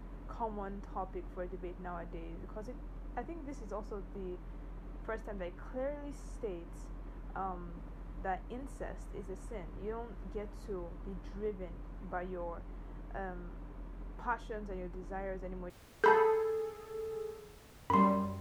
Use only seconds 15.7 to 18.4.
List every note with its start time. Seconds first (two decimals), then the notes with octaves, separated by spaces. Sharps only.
16.04 G#4 A4 A5 B5 G6
17.90 F#2 G3 B5 C6